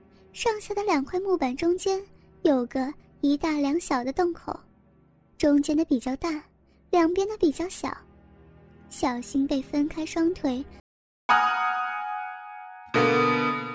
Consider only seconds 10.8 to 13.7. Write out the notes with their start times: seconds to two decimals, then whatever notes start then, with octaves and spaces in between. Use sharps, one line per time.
11.29 F#5 G#5 A#5 D#6 F6 F#6
12.94 B2 D3 A#3 B3